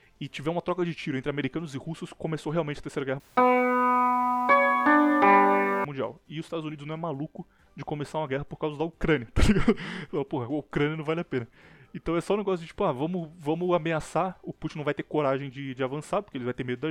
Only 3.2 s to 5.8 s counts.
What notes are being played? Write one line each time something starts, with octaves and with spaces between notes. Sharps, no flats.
B3
C#5
D4
G3